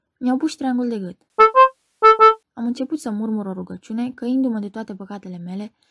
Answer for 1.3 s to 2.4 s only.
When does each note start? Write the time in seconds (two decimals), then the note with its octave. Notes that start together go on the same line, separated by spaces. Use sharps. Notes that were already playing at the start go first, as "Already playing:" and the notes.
1.39 A4
1.56 C5
2.03 A4
2.20 A4